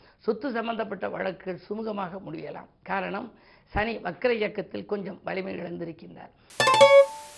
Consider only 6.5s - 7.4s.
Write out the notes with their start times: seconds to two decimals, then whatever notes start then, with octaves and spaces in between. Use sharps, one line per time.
6.60 A5
6.67 C5
6.74 A5
6.81 C#5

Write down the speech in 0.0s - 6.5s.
சொத்து சம்பந்தப்பட்ட வழக்குகள் சுமூகமாக முடியலாம். காரணம் சனி வக்கர இயக்கத்தில் கொஞ்சம் வலிமை இழந்திருக்கின்றார்.